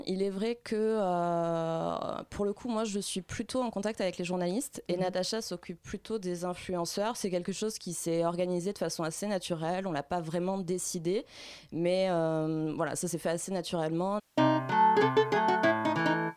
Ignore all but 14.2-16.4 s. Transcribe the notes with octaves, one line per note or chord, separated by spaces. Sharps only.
C3 D#4
F#3 A3
G#4
C3 A4
A4
F#3 A3 G#4
F#4
A2 E4
D#4
E3 A3
D#4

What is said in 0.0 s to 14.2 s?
Il est vrai que euh, pour le coup, moi, je suis plutôt en contact avec les journalistes et Mhm. Natacha s'occupe plutôt des influenceurs. C'est quelque chose qui s'est organisé de façon assez naturelle. On l'a pas vraiment décidé, mais euh, voilà, ça s'est fait assez naturellement.